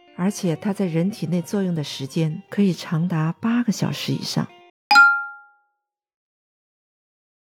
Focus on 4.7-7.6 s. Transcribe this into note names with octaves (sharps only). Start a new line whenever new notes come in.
G#5 F6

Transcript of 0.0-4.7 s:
而且它在人体内作用的时间可以长达八个小时以上，